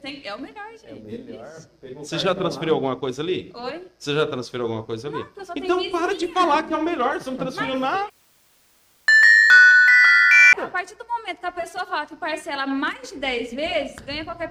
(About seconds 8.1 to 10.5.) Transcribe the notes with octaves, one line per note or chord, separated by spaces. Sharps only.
A6
A#6
F#6
F#6
B6
F6
D7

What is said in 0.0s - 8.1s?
Tem... É o melhor, gente. É o melhor. Você já transferiu lá. alguma coisa ali? Oi? Você já transferiu alguma coisa ali? Não, Então 15 para de falar que é o melhor, você não transferiu Mas, A